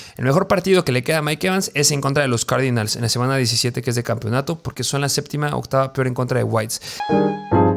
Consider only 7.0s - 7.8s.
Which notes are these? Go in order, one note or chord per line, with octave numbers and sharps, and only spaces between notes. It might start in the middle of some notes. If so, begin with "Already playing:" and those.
Already playing: G#5
D#3 G3 D4 G#4
G2 F3 C4 D#4 G#4